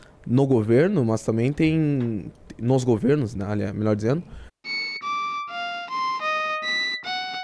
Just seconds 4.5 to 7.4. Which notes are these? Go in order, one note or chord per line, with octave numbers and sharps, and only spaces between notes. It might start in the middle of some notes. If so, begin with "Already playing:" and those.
C#7
D6
F5
C6
D#5
B6
F#5